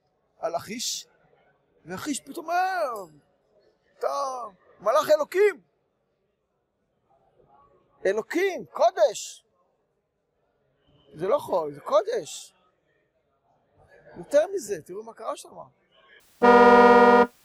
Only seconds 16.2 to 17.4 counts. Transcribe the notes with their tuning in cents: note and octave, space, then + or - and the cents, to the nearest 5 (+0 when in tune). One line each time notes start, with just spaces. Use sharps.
G3 +35 B3 -15 A#4 +20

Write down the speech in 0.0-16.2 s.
על אחיש, ואחיש פתאום אומר, אתה מלאך אלוקים. אלוקים, קודש. זה לא חול, זה קודש. יותר מזה, תראו מה קרה שם.